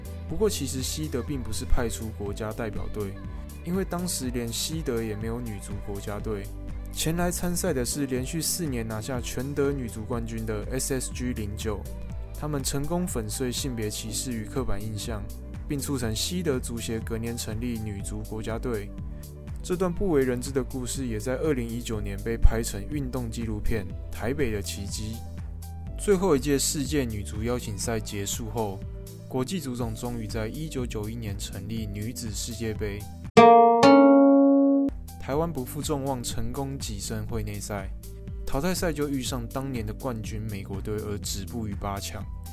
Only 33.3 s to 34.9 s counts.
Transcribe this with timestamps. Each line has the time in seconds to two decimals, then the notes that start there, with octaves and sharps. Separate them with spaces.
33.37 A#3
33.83 C#4